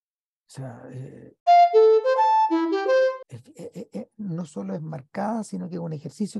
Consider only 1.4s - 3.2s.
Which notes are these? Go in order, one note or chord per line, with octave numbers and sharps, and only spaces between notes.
F5
A4
C5
A5
E4
G4
C5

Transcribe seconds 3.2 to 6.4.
eh, eh, no solo es marcada, sino que es un ejercicio